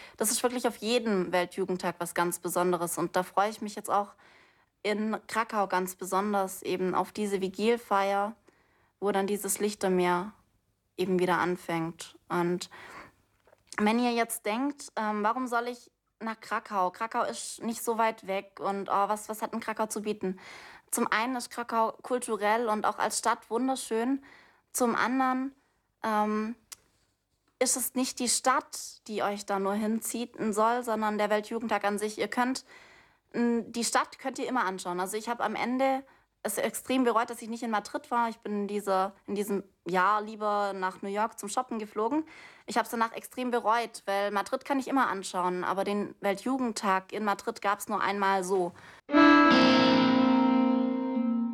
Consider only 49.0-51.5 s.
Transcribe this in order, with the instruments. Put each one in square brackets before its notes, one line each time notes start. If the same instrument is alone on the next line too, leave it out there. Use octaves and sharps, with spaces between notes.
[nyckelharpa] D4 E4
[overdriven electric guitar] A#3 C5 [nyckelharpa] C4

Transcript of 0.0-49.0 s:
das ist wirklich auf jedem Weltjugendtag was ganz Besonderes. Und da freue ich mich jetzt auch in Krakau ganz besonders eben auf diese Vigilfeier, wo dann dieses Lichtermeer eben wieder anfängt. Und wenn ihr jetzt denkt, ähm, warum soll ich nach Krakau. Krakau ist nicht so weit weg und oh, was, was hat denn Krakau zu bieten? Zum einen ist Krakau kulturell und auch als Stadt wunderschön. Zum anderen ähm, ist es nicht die Stadt, die euch da nur hinzieht soll, sondern der Weltjugendtag an sich. Ihr könnt die Stadt könnt ihr immer anschauen. Also ich habe am Ende es extrem bereut, dass ich nicht in Madrid war. Ich bin in, in diesem Jahr lieber nach New York zum Shoppen geflogen. Ich habe es danach extrem bereut, weil Madrid kann ich immer anschauen, aber den Weltjugendtag in Madrid gab es nur einmal so.